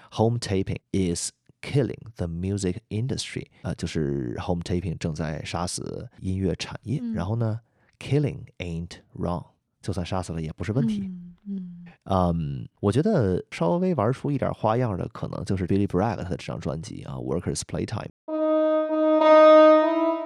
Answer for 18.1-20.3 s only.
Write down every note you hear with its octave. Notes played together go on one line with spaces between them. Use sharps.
D#4
D#4
D#4
E4